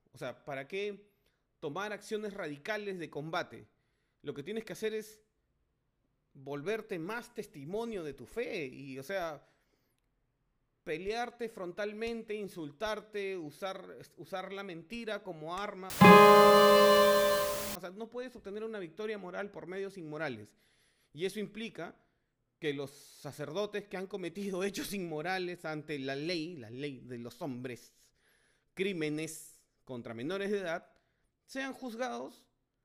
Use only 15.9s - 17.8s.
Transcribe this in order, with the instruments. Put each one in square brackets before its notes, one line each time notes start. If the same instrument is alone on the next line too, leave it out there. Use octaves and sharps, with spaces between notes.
[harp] G#3 G#4 [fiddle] C5 D5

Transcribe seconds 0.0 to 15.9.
O sea, ¿para qué tomar acciones radicales de combate? Lo que tienes que hacer es volverte más testimonio de tu fe y, o sea, pelearte frontalmente, insultarte, usar, usar la mentira como arma.